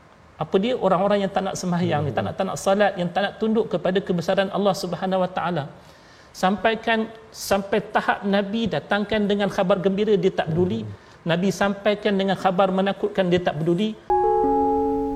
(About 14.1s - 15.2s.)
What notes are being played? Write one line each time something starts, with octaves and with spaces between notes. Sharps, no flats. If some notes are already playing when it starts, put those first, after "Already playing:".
Already playing: F#4 G#5
A4
C#4
A4
C#4